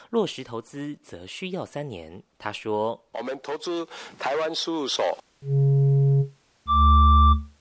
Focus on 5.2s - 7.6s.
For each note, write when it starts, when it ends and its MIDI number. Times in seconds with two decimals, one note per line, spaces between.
5.44 6.20 49
6.68 7.32 38
6.68 7.32 86